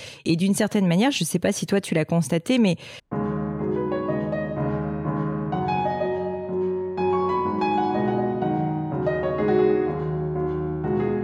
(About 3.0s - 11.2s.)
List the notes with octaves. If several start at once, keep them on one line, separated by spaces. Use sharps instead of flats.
D#2 C#3 G#3
G#2 F#3 G#4
B4
C#5
D#2 C#3 G#3 D#5
D#5
D#2 C#3 G#3
D#2 C#3 G#3
F#2 F#3 F#5
G#5
D#5
F#2 F#3 D#5
F#2 F#3
F#2 F#3 G#5
C#6
B5
G#2
F#3
G#5
F#5
C#2 B2 G#3 D#5
F#5
D#5
F#2 D#3 G#3 F#5
D#2 C#3 F#3
D#5
C#5
G#2 G#3 G#4
F#4
G#4
D#2 D#3 F#3
D#2 D#3 F#3
C#2 B2 G#3 F#4
G#4